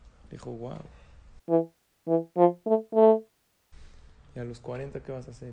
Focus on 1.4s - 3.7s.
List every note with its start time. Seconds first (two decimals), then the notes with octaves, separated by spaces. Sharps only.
1.49 E3
2.08 E3
2.37 F3
2.66 A3
2.95 A3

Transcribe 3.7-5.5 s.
¿Y a los 40 qué vas a hacer?